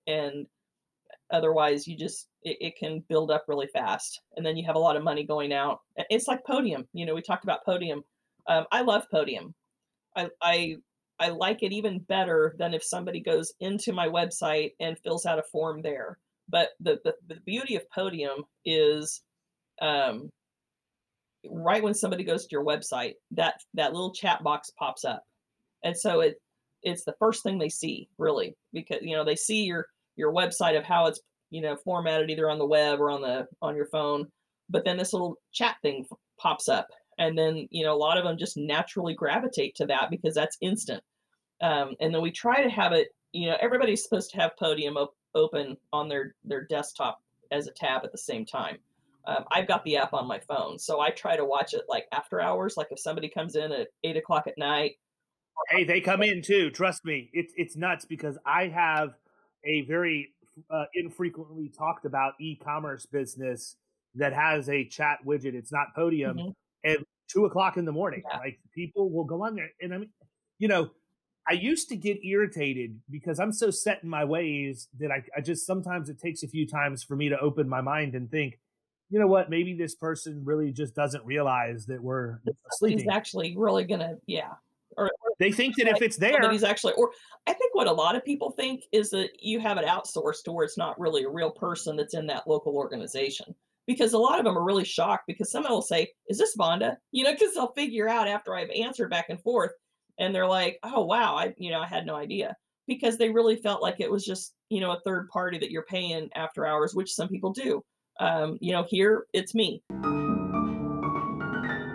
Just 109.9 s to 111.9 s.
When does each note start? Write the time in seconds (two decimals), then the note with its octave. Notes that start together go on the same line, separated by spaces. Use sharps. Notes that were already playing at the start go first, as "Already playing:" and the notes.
Already playing: C2
110.03 D3 D#6
110.28 F#2
110.53 D2 D6
110.78 D3
111.03 D#3 C#6
111.15 C#6
111.28 C2
111.40 F6
111.53 B2 F#6
111.63 A#6
111.69 A6